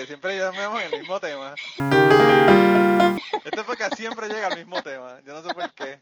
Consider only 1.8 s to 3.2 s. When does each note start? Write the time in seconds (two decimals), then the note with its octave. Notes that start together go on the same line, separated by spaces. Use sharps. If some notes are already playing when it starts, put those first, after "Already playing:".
Already playing: C#3
1.91 D#3 G4
2.10 G#4
2.20 A#3
2.29 G4
2.48 G3 F4
2.75 F4
3.00 F4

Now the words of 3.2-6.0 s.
Este podcast siempre llega al mismo tema. Yo no sé por qué.